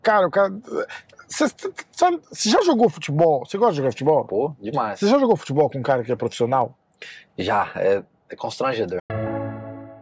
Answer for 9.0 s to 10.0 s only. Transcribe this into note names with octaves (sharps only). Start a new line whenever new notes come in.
A2 C#5 E5
C#4